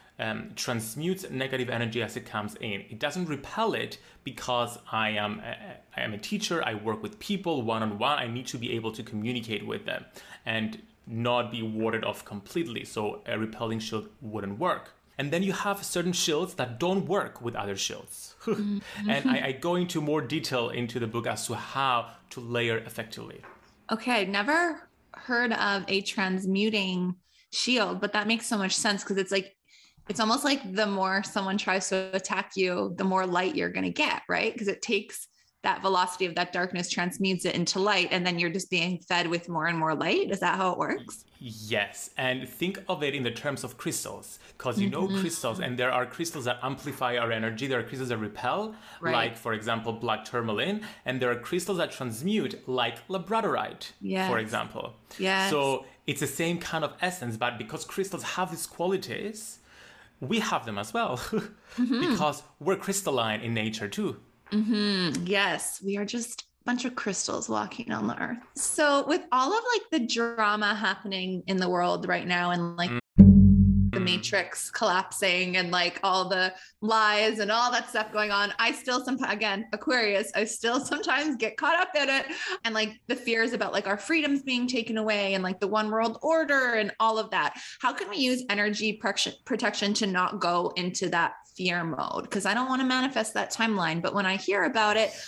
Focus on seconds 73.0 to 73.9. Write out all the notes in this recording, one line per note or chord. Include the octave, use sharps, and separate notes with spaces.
G1 F#2 G3 G#3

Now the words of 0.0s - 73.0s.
um, transmutes negative energy as it comes in. It doesn't repel it because I am a, I am a teacher. I work with people one on one. I need to be able to communicate with them, and not be warded off completely, so a repelling shield wouldn't work. And then you have certain shields that don't work with other shields. mm-hmm. And I, I, go into more detail into the book as to how to layer effectively. Okay, never heard of a transmuting shield, but that makes so much sense because it's like it's almost like the more someone tries to attack you, the more light you're going to get, right? Because it takes that velocity of that darkness transmutes it into light and then you're just being fed with more and more light is that how it works yes and think of it in the terms of crystals because you mm-hmm. know crystals and there are crystals that amplify our energy there are crystals that repel right. like for example black tourmaline and there are crystals that transmute like labradorite yes. for example yeah so it's the same kind of essence but because crystals have these qualities we have them as well mm-hmm. because we're crystalline in nature too Mm-hmm. Yes, we are just bunch of crystals walking on the earth. So with all of like the drama happening in the world right now and like mm.